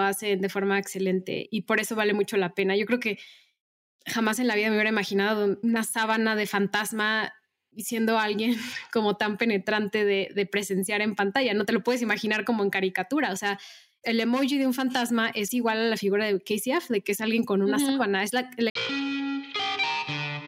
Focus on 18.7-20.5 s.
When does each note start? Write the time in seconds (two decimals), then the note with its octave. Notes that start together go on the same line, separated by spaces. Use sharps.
18.77 A#4 C5
18.89 C#4
19.56 G#4 G5
19.79 G5 A#5
20.09 D3